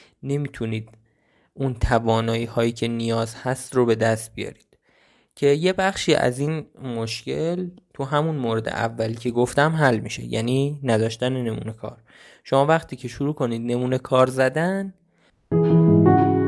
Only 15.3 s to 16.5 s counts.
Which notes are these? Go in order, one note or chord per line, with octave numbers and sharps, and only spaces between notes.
E3 G#4
E3
G#2
C#3 F#4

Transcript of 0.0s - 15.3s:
نمی‌تونید اون توانایی هایی که نیاز هست رو به دست بیارید. که یه بخشی از این مشکل تو همون مورد اولی که گفتم حل میشه یعنی نداشتن نمونه کار. شما وقتی که شروع کنید نمونه کار زدن